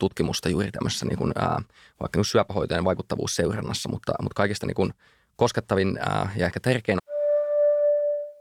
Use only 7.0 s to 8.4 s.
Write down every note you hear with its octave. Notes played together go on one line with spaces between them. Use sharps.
D5